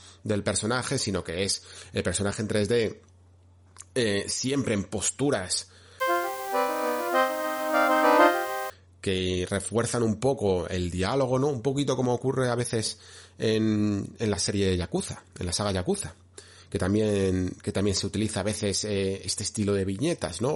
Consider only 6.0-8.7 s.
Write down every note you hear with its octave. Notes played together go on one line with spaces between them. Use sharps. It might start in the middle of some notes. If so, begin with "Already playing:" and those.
Already playing: C5
F4
G4
G4
C4 B4 D5
D#4
B3
F4
C4 C5 D#5
D#4
C4
D#4
C4 D5 F5
D#4 C5
D4 B4 D5
F4 C5 D#5
G4
G4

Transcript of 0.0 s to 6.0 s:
del personaje, sino que es el personaje en 3D eh, siempre en posturas